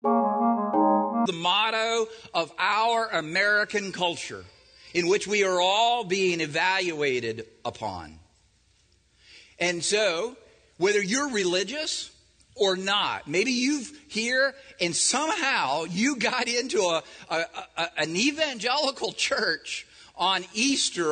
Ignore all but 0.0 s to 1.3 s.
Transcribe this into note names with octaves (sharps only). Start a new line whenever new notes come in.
A#3 G#4 C#5 G#5 C#6
G#3
A#3
G#3
G#3 D#4 G#4 C#5 G5 A#5
A#3